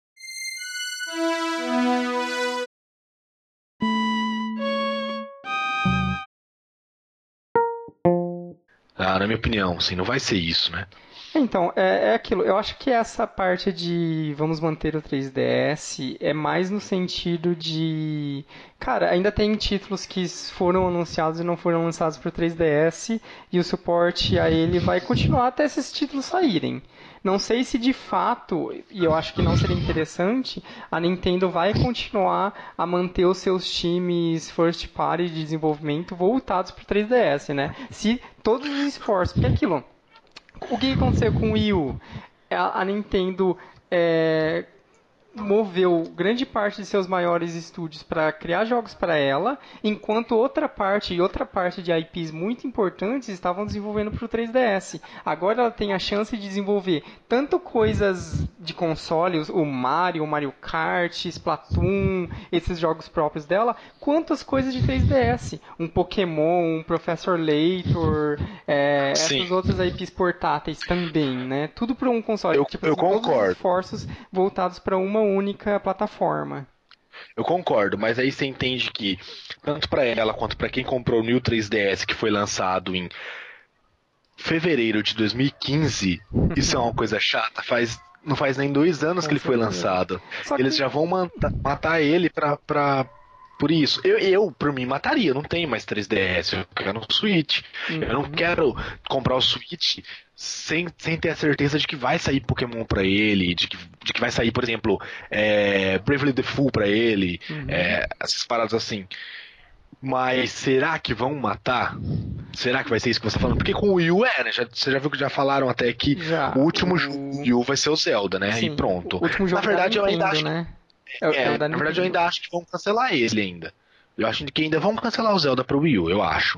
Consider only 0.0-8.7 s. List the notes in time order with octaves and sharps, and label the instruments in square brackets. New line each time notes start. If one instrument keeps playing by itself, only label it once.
[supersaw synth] C7
F#6
E4
B3
B4
[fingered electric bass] A3 [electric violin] B5
[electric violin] C#5 C#6
G5 D#6
[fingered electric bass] D#2 C3 F#3
[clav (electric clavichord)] A#4
F3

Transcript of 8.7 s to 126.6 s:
Ah, na minha opinião, assim, não vai ser isso, né? Então, é, é aquilo. Eu acho que essa parte de vamos manter o 3DS é mais no sentido de. Cara, ainda tem títulos que foram anunciados e não foram lançados para o 3DS e o suporte a ele vai continuar até esses títulos saírem. Não sei se de fato, e eu acho que não seria interessante, a Nintendo vai continuar a manter os seus times first party de desenvolvimento voltados para o 3DS, né? Se todos os esforços, porque é aquilo, o que aconteceu com o Wii U? A, a Nintendo é, moveu grande parte de seus maiores estúdios para criar jogos para ela, enquanto outra parte e outra parte de IPs muito importantes estavam desenvolvendo para o 3DS. Agora ela tem a chance de desenvolver tanto coisas de consoles, o Mario, o Mario Kart, Splatoon, esses jogos próprios dela, quanto as coisas de 3DS. Um Pokémon, um Professor Laytor, é, essas outras IPs portáteis também, né? Tudo para um console. Eu- tipo, eu assim, todos os concordo. esforços voltados para uma única plataforma. Eu concordo, mas aí você entende que, tanto pra ela quanto pra quem comprou o New 3DS, que foi lançado em fevereiro de 2015, isso é uma coisa chata, faz. Não faz nem dois anos que ele foi lançado. Eles já vão mata- matar ele pra, pra, por isso. Eu, eu, por mim, mataria. Eu não tenho mais 3DS. Eu quero um Switch. Eu não Uhum. quero comprar o Switch sem, sem ter a certeza de que vai sair Pokémon pra ele. De que, de que vai sair, por exemplo, é, Bravely Default pra ele. Uhum. é, essas paradas assim. Mas será que vão matar? Será que vai ser isso que você tá falando? Porque com o Wii U é, né? Já, você já viu que já falaram até que Já. o último O- jogo Wii U vai ser o Zelda, né? Sim, e pronto. Na verdade, da eu ainda acho né? É, É, é na verdade, eu ainda acho que vão cancelar ele ainda. Eu acho que ainda vão cancelar o Zelda pro Wii U, eu acho.